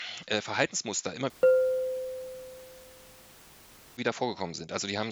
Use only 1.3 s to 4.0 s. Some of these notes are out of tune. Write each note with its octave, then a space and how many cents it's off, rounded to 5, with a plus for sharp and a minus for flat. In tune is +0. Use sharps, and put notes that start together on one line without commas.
C5 -30